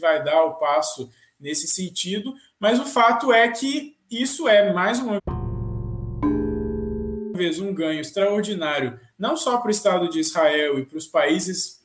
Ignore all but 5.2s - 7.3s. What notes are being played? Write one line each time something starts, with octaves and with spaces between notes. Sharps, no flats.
D#1 C2 A2 F3 F#3
C2 E3 A3 D4 G4 G#4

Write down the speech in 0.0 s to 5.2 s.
vai dar o passo nesse sentido, mas o fato é que isso é, mais uma